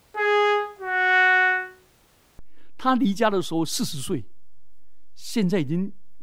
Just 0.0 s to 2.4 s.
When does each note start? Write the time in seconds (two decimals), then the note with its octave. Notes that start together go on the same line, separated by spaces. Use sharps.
0.17 G#4
0.80 F#4